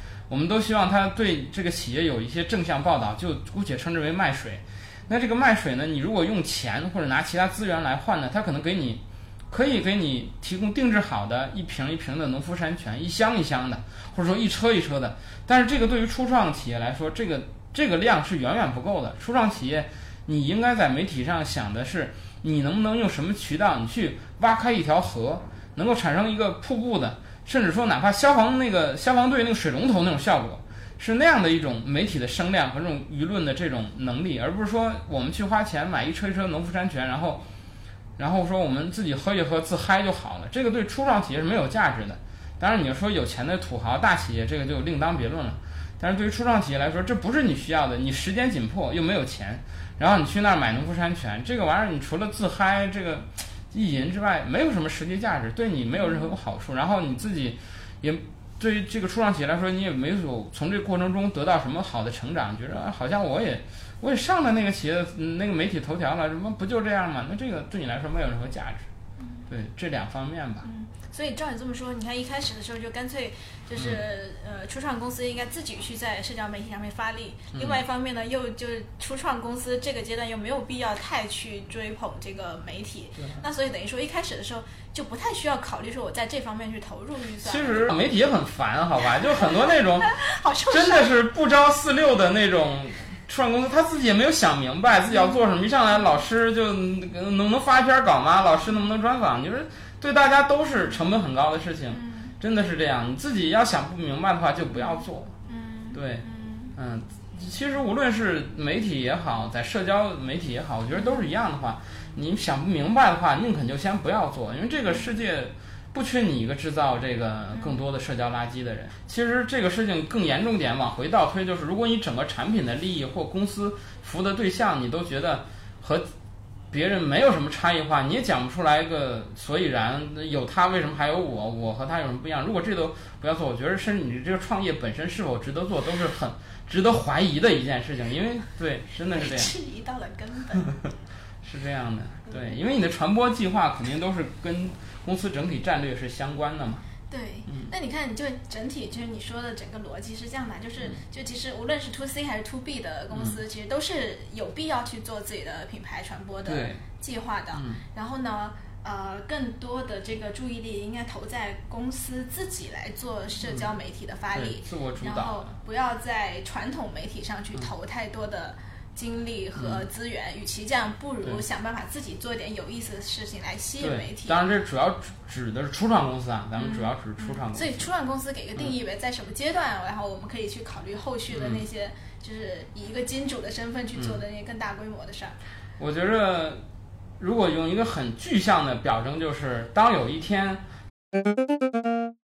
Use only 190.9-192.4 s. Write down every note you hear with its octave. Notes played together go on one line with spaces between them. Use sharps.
G3
G#3
C4
D4
C4
A#3
A#3